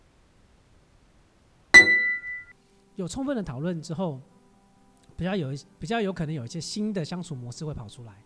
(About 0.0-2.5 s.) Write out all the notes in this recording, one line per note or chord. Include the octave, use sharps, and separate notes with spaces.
B6